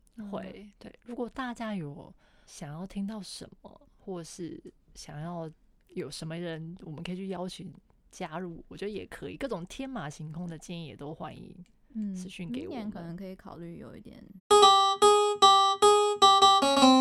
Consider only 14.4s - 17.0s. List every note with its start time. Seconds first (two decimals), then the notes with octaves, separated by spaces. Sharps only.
14.51 G#4
14.62 G4
15.02 G#4
15.42 G4
15.82 G#4
16.22 G4
16.42 G4
16.62 C#4
16.77 C#4
16.82 C4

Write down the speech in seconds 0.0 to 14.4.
会，对。如果大家有想要听到什么，或是想要有什么人，我们可以去邀请加入，我觉得也可以。各种天马行空的建议也都欢迎。嗯，私讯给我。今年可能可以考虑有一点